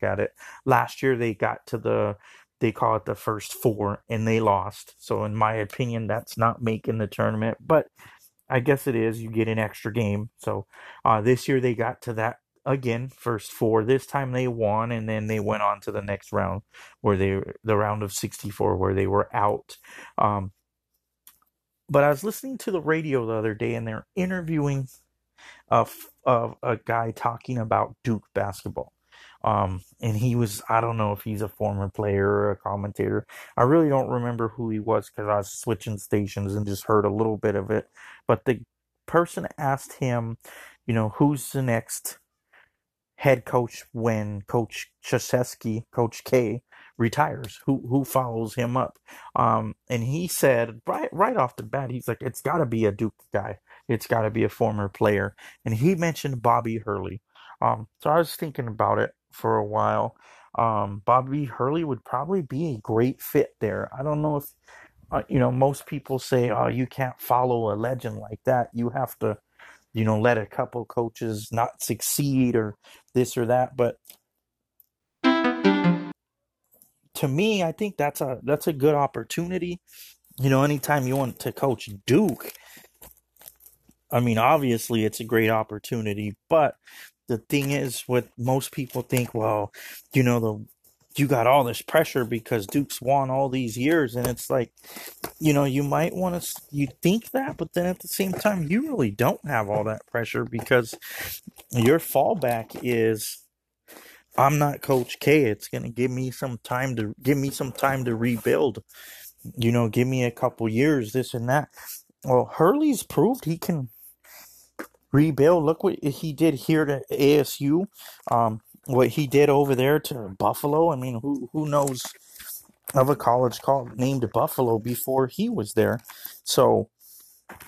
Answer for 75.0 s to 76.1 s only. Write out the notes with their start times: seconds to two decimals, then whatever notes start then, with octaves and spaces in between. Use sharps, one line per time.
75.24 C4 E4
75.44 B3
75.64 G3 D4
75.84 F3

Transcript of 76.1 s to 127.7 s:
to me, I think that's a that's a good opportunity. You know, anytime you want to coach Duke, I mean, obviously it's a great opportunity, but the thing is, what most people think, well, you know, the you got all this pressure because Duke's won all these years, and it's like, you know, you might want to you think that, but then at the same time, you really don't have all that pressure because your fallback is I'm not Coach K. It's gonna give me some time to give me some time to rebuild. You know, give me a couple years, this and that. Well, Hurley's proved he can rebuild. Look what he did here to ASU. Um, what he did over there to Buffalo. I mean, who who knows of a college called named Buffalo before he was there? So,